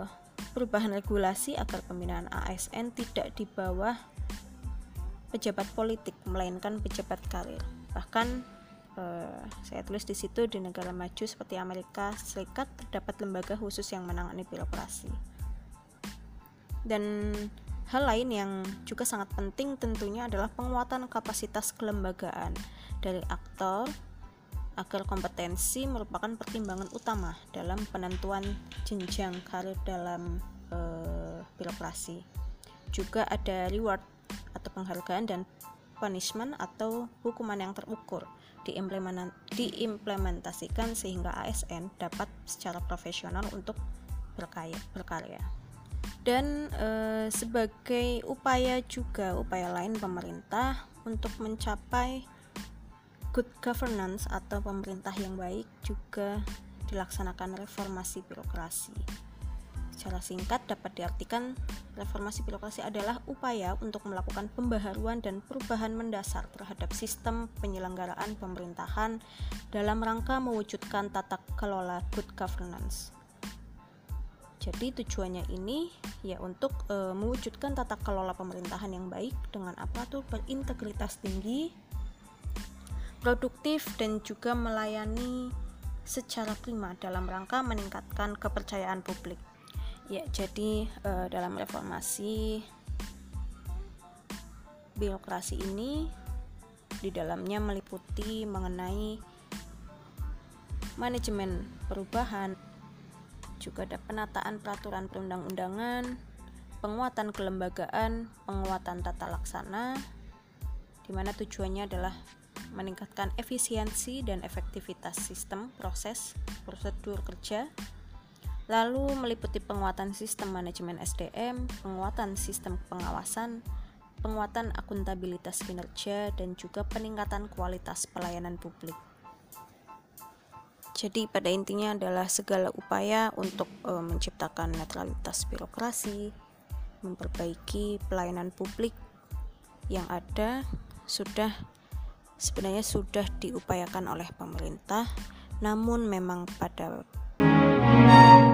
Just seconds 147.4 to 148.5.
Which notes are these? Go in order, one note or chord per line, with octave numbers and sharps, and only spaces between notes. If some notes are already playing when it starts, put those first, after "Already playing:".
Already playing: E2 D#3 G#3 C#4
C#2 B2 A#3 C#4
A#5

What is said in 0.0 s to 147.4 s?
perubahan regulasi agar pembinaan ASN tidak di bawah pejabat politik melainkan pejabat karir. Bahkan eh, saya tulis di situ di negara maju seperti Amerika Serikat terdapat lembaga khusus yang menangani birokrasi. Dan hal lain yang juga sangat penting tentunya adalah penguatan kapasitas kelembagaan dari aktor agar kompetensi merupakan pertimbangan utama dalam penentuan jenjang karir dalam uh, birokrasi. Juga ada reward atau penghargaan dan punishment atau hukuman yang terukur diimplementasikan sehingga ASN dapat secara profesional untuk berkaya, berkarya. Dan e, sebagai upaya juga upaya lain pemerintah untuk mencapai good governance atau pemerintah yang baik juga dilaksanakan reformasi birokrasi. Secara singkat dapat diartikan reformasi birokrasi adalah upaya untuk melakukan pembaharuan dan perubahan mendasar terhadap sistem penyelenggaraan pemerintahan dalam rangka mewujudkan tata kelola good governance. Jadi tujuannya ini ya untuk e, mewujudkan tata kelola pemerintahan yang baik dengan aparatur berintegritas tinggi produktif dan juga melayani secara prima dalam rangka meningkatkan kepercayaan publik. Ya, jadi uh, dalam reformasi birokrasi ini di dalamnya meliputi mengenai manajemen perubahan, juga ada penataan peraturan perundang-undangan, penguatan kelembagaan, penguatan tata laksana, di mana tujuannya adalah meningkatkan efisiensi dan efektivitas sistem, proses, prosedur kerja, lalu meliputi penguatan sistem manajemen SDM, penguatan sistem pengawasan, penguatan akuntabilitas kinerja, dan juga peningkatan kualitas pelayanan publik. Jadi pada intinya adalah segala upaya untuk e, menciptakan netralitas birokrasi, memperbaiki pelayanan publik yang ada sudah sebenarnya sudah diupayakan oleh pemerintah, namun memang pada